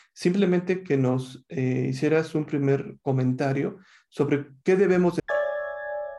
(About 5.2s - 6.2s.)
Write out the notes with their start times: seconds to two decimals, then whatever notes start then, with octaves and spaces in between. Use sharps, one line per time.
5.28 C#5 D5 E5 G#5 G#6 A6